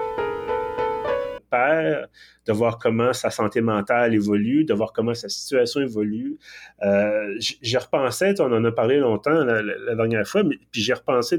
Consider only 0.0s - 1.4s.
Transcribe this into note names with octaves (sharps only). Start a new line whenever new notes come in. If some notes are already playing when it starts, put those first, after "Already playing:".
Already playing: A4 B4
G#4 A#4
A4 B4
A4 B4
D5
B4 C#5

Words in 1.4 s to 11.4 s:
père, de voir comment sa santé mentale évolue, de voir comment sa situation évolue. Euh, j'ai repensé, on en a parlé longtemps la, dernière fois, mais puis j'ai repensé